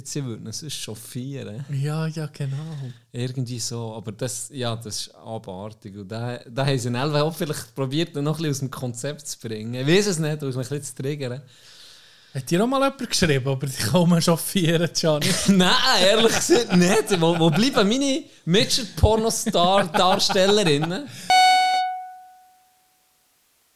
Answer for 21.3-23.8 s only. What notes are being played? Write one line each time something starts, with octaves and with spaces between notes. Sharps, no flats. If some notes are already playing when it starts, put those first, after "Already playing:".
Already playing: F#5